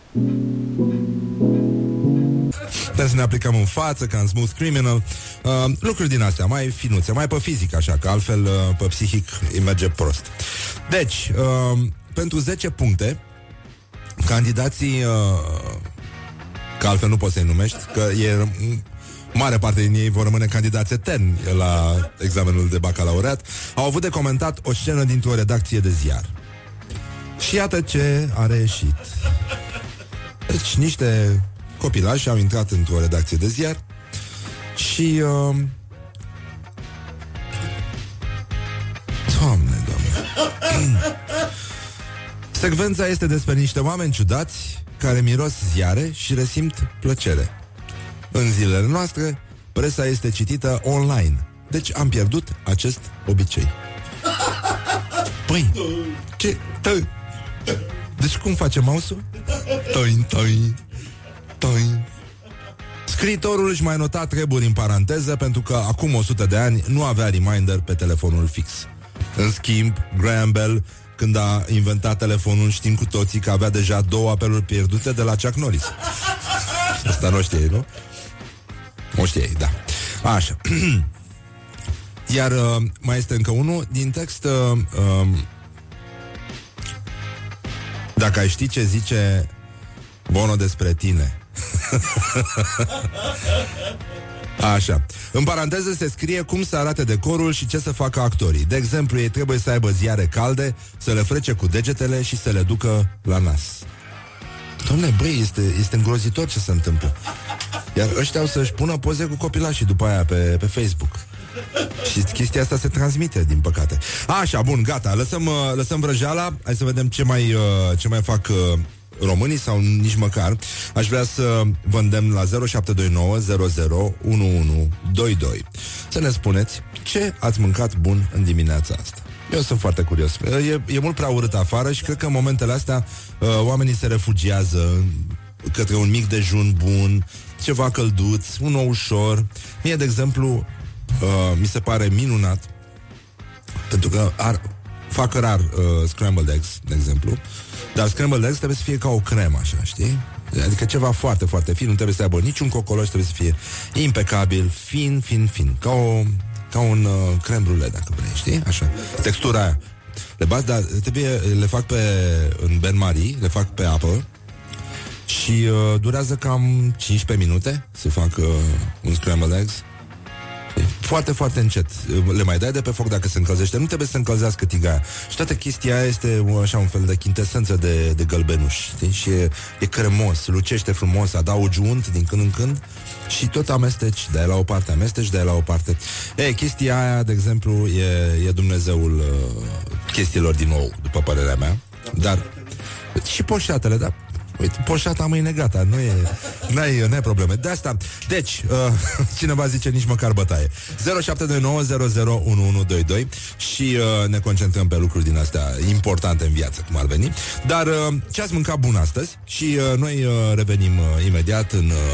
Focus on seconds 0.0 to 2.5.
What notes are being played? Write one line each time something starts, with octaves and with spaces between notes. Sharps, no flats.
B2 G#3 C#4
A#2 F#3 B3 F#4 B4
B2 G#3 C#4 E4 B4
C#3 E3 A#3 C#4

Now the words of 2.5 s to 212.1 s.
Putem să ne aplicăm în față, ca în Smooth Criminal. Uh, lucruri din astea, mai finuțe, mai pe fizic, așa, că altfel uh, pe psihic îi merge prost. Deci, uh, pentru 10 puncte, candidații, uh, că altfel nu poți să-i numești, că e mare parte din ei vor rămâne candidați eterni la examenul de bacalaureat, au avut de comentat o scenă dintr-o redacție de ziar. Și iată ce a reieșit. Deci niște copilași au intrat într-o redacție de ziar și... Uh... Doamne, doamne. Secvența este despre niște oameni ciudați care miros ziare și resimt plăcere. În zilele noastre, presa este citită online. Deci am pierdut acest obicei. Păi, ce? Tă- deci cum face mouse-ul? Tăi, tăi, tăi. Scriitorul își mai nota treburi în paranteză pentru că acum 100 de ani nu avea reminder pe telefonul fix. În schimb, Graham Bell, când a inventat telefonul, știm cu toții că avea deja două apeluri pierdute de la Chuck Norris. Asta nu știi, nu? O știi, da. Așa. Iar uh, mai este încă unul din text. Uh, uh, dacă ai ști ce zice Bono despre tine. Așa. În paranteză se scrie cum să arate decorul și ce să facă actorii. De exemplu, ei trebuie să aibă ziare calde, să le frece cu degetele și să le ducă la nas. Doamne, băi, este, este îngrozitor ce se întâmplă. Iar ăștia au să-și pună poze cu copilașii după aia pe, pe Facebook. Și chestia asta se transmite, din păcate. Așa, bun, gata, lăsăm, uh, lăsăm vrăjeala Hai să vedem ce mai, uh, ce mai fac uh, românii sau nici măcar. Aș vrea să vă îndemn la 0729 00 1122 să ne spuneți ce ați mâncat bun în dimineața asta. Eu sunt foarte curios. E, e mult prea urât afară și cred că în momentele astea uh, oamenii se refugiază către un mic dejun bun, ceva călduț, un nou ușor. Mie, de exemplu, uh, mi se pare minunat pentru că ar, fac rar uh, scrambled eggs, de exemplu, dar scrambled eggs trebuie să fie ca o cremă, așa, știi? Adică ceva foarte, foarte fin, nu trebuie să aibă niciun cocoloș, trebuie să fie impecabil, fin, fin, fin, ca o ca un uh, creme brulee, dacă vrei, știi? Așa. Textura aia. Le bați, dar trebuie, le fac pe, în Ben Marie, le fac pe apă și uh, durează cam 15 minute să fac uh, un scrambled eggs. Foarte, foarte încet. Le mai dai de pe foc dacă se încălzește. Nu trebuie să se încălzească tigaia. Și toată chestia aia este uh, așa un fel de chintesență de, de gălbenuș. Știi? Și e, e cremos, lucește frumos, adaugi unt din când în când și tot amesteci, dai la o parte, amesteci, dai la o parte. E, chestia aia, de exemplu, e, e Dumnezeul uh, chestiilor din nou, după părerea mea. Dar și poșatele, da, Uite, poșata mâine gata, nu e, n-ai, n-ai probleme. De asta, deci, uh, cineva zice nici măcar bătaie. 0729001122 și uh, ne concentrăm pe lucruri din astea importante în viață, cum ar veni. Dar uh, ce ați mâncat bun astăzi? Și uh, noi uh, revenim uh, imediat în uh,